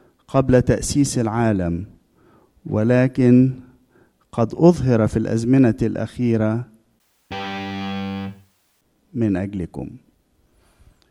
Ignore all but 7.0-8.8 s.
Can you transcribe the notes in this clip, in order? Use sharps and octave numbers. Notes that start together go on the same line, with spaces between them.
G2 G4